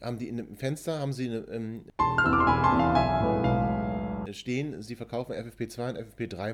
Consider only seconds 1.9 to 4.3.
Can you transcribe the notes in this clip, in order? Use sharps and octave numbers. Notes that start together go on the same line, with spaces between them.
E1 A5 C6
F6
E2 C3 E3 E6
D6
C6
E1 G#5 B5
A5 C6
E2 C3 E3
F5
B1 E5 G#5
A2 G#3 B3
B1 F5